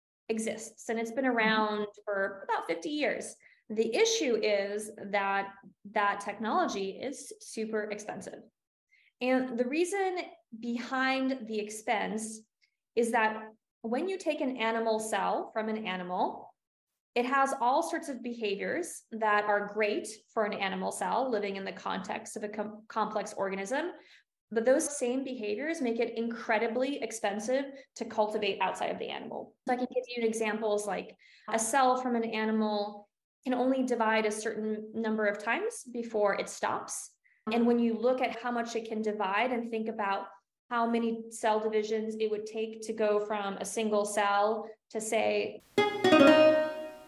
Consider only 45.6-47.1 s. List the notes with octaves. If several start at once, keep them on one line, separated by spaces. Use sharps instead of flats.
G#4
F#4
D#4
C#4
D#4